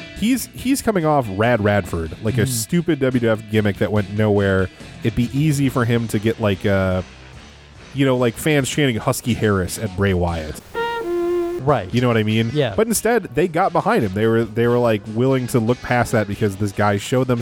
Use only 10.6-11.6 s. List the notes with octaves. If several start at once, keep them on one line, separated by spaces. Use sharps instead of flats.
A#4
F4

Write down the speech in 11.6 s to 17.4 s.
Right. You know what I mean? Yeah. But instead, they got behind him. They were they were like willing to look past that because this guy showed them